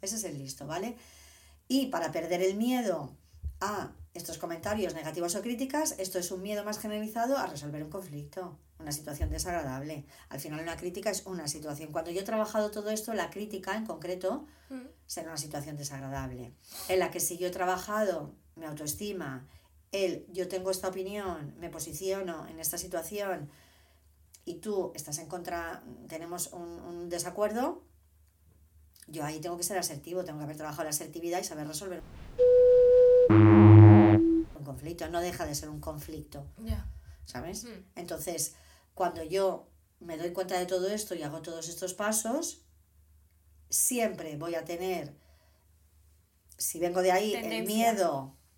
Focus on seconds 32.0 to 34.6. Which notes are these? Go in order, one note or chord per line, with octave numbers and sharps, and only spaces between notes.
B4
G#2 E4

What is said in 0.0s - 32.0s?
Ese es el listo, ¿vale? Y para perder el miedo a estos comentarios negativos o críticas, esto es un miedo más generalizado a resolver un conflicto, una situación desagradable. Al final una crítica es una situación. Cuando yo he trabajado todo esto, la crítica en concreto será una situación desagradable. En la que si yo he trabajado mi autoestima, el yo tengo esta opinión, me posiciono en esta situación y tú estás en contra, tenemos un, un desacuerdo, yo ahí tengo que ser asertivo, tengo que haber trabajado la asertividad y saber resolver